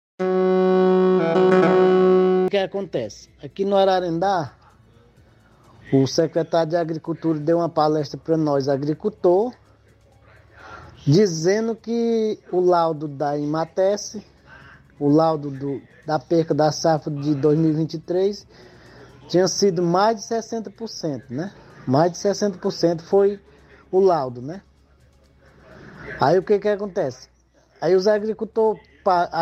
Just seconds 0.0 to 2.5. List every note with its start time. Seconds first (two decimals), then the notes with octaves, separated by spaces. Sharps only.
0.20 F#3
1.19 E3
1.35 F#3
1.51 F#3
1.62 E3
1.67 F#3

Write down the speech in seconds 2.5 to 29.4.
que acontece? Aqui no Ararendá, o secretário de Agricultura deu uma palestra para nós, agricultor, dizendo que o laudo da Imatese, o laudo do, da perca da safra de 2023 tinha sido mais de 60%, né? Mais de 60% foi o laudo, né? Aí o que que acontece? Aí os agricultores